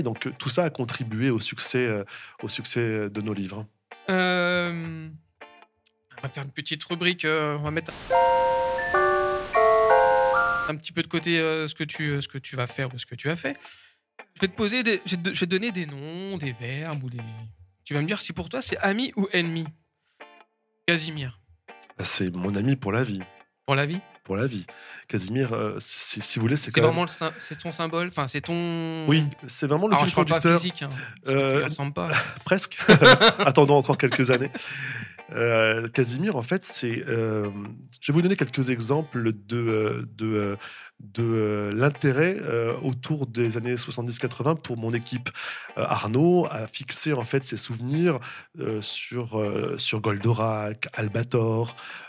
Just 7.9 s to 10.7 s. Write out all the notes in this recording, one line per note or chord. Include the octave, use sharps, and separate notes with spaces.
C5 F5 A#5
A6
F#4 D5 G5 D6 F#6
A4 E5 F5 C#6 A#6 D7
C5 F5 G#5 A#5 F#6
D6 E6 F6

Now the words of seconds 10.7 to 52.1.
un petit peu de côté ce, que tu, ce que tu vas faire ou ce que tu as fait. Je vais te poser, des, je vais te je vais te donner des noms, des verbes ou des. Tu vas me dire si pour toi c'est ami ou ennemi. Casimir, C'est mon ami pour la vie. pour la vie? Pour la vie. Casimir, euh, si, si vous voulez, c'est quand même... vraiment sym- c'est ton symbole? Enfin, c'est ton. Oui, c'est vraiment le Alors, fil je parle pas conducteur. physique. Hein. Euh, pas. Presque. Attendons encore quelques années. Euh, Casimir, en fait, c'est. euh, je vais vous donner quelques exemples de, euh, l'intérêt autour des années 70-80 pour mon équipe. Arnaud a fixé en fait ses souvenirs sur, sur Goldorak, Albator,